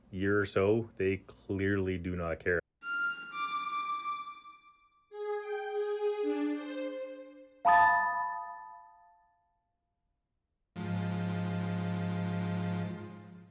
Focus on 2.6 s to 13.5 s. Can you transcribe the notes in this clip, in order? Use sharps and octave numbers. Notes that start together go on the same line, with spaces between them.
F6
D6
D6
G#4
G5
G#4
D4
C5
F5 A5 B5 D#6 A6
G#2 F3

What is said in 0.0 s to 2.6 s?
year or so, they clearly do not care.